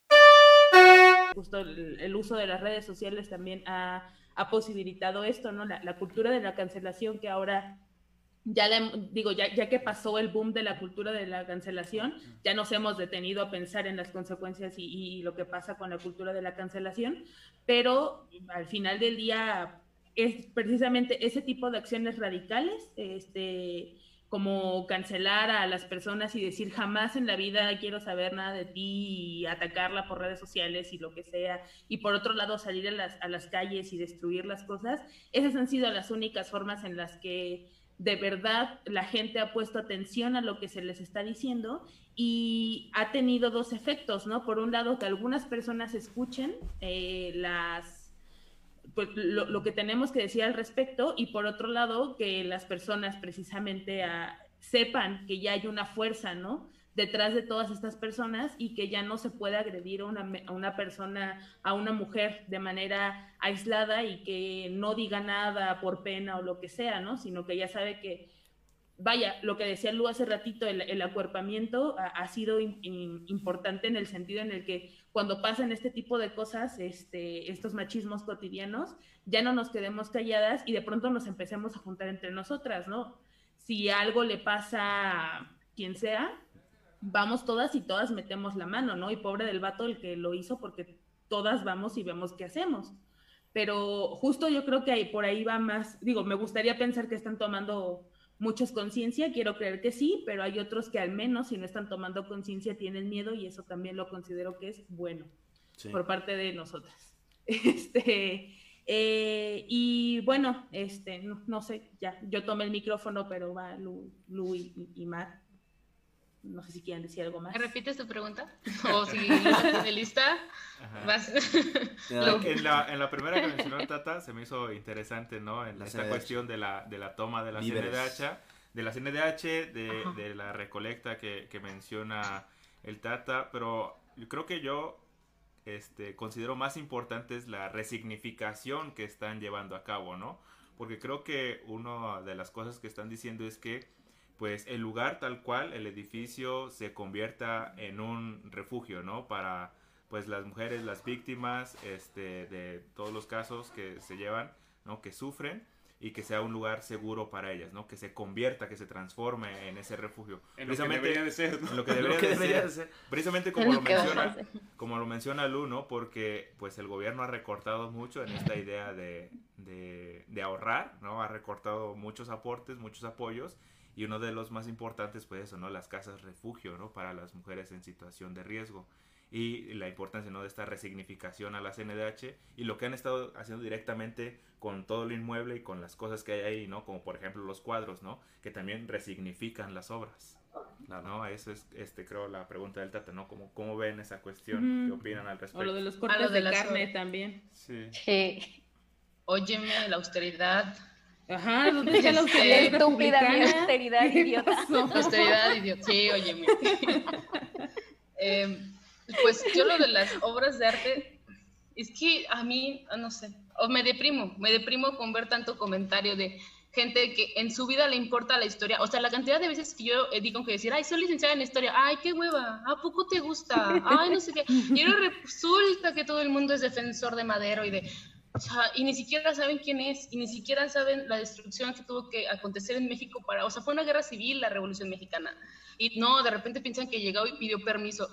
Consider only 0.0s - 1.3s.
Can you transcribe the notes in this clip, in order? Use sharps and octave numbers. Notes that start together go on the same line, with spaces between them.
D5
F#4